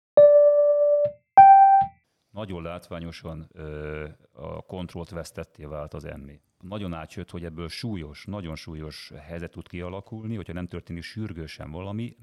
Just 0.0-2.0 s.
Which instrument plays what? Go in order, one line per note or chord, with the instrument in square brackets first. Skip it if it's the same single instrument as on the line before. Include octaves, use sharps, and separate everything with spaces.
[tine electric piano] D5
G5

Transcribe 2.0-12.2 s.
nagyon látványosan ö, a kontrollt vesztetté vált az emmi. Nagyon átjött, hogy ebből súlyos, nagyon súlyos helyzet tud kialakulni, hogyha nem történik sürgősen valami,